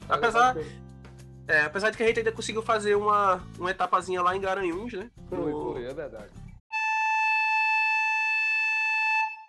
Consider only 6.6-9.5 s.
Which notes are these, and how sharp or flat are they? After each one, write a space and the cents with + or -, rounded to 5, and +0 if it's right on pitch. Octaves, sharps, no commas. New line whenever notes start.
A5 -5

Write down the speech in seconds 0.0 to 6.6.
Apesar, é, apesar de que a gente ainda conseguiu fazer uma, uma etapazinha lá em Garanhuns, né? Foi, foi, é verdade.